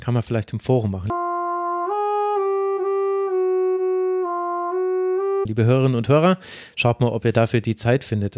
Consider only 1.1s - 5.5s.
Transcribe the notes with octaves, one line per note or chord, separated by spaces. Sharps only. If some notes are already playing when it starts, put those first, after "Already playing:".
Already playing: F4
G#4
G4
F#4
G4
F#4
F#4
F4
F#4
G4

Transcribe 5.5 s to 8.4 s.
Liebe Hörerinnen und Hörer, schaut mal, ob ihr dafür die Zeit findet.